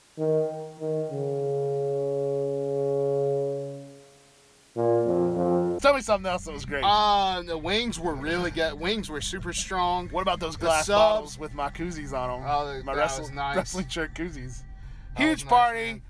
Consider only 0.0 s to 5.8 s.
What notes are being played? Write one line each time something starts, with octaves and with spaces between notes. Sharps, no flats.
D#3
D#3
C#3
A#2
F2
F2